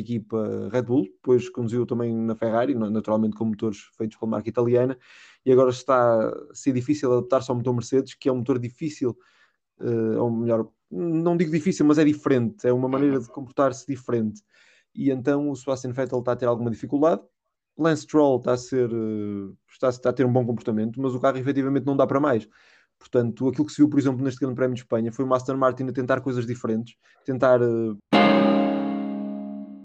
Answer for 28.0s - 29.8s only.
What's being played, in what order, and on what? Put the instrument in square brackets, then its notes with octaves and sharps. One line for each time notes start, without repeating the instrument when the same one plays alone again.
[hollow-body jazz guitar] G#3 C#4 D#4 A#4 C#5 F5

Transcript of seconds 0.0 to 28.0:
equipa Red Bull, depois conduziu também na Ferrari, naturalmente com motores feitos pela marca italiana, e agora está a ser difícil adaptar-se ao motor Mercedes, que é um motor difícil, uh, ou melhor, não digo difícil, mas é diferente, é uma maneira de comportar-se diferente. E então o Sebastian Vettel está a ter alguma dificuldade. Lance Stroll está a, ser, eh, está a ter um bom comportamento, mas o carro efetivamente não dá para mais. Portanto, aquilo que se viu, por exemplo, neste Grande Prémio de Espanha foi o Aston Martin a tentar coisas diferentes, tentar uh,